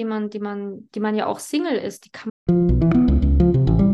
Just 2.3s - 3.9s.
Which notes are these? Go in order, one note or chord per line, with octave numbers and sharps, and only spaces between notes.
F3
B1
E3
B3
C#2
C#2
F3
C3
A1
G3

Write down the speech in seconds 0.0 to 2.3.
die man, die man, die man ja auch Single ist, die kann